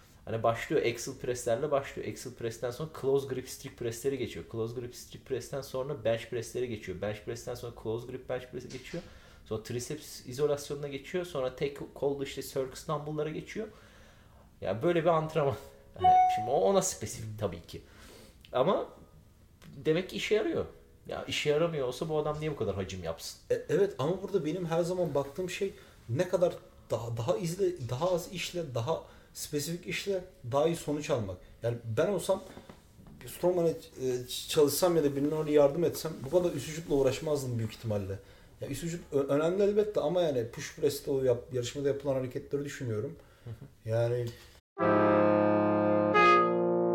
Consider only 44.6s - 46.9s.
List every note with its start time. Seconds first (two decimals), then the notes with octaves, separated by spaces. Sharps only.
44.79 G#2 F3 E4 G4
46.12 A#2 F3 F4 G#4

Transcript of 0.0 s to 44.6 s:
Hani başlıyor Excel presslerle başlıyor. Excel press'ten sonra close grip strict press'leri geçiyor. Close grip strict press'ten sonra bench press'leri geçiyor. Bench press'ten sonra close grip bench press'e geçiyor. Sonra triceps izolasyonuna geçiyor. Sonra tek kolda işte circus dumbbell'lara geçiyor. Yani böyle bir antrenman. Yani şimdi o ona spesifik tabii ki. Ama demek ki işe yarıyor. Ya işe yaramıyor olsa bu adam niye bu kadar hacim yapsın? E, evet ama burada benim her zaman baktığım şey ne kadar daha daha izle daha az işle daha spesifik işle daha iyi sonuç almak. Yani ben olsam Strongman'a e, çalışsam ya da birine oraya yardım etsem bu kadar üst vücutla uğraşmazdım büyük ihtimalle. Ya üst vücut önemli elbette ama yani push press'te o yap, yarışmada yapılan hareketleri düşünüyorum. Yani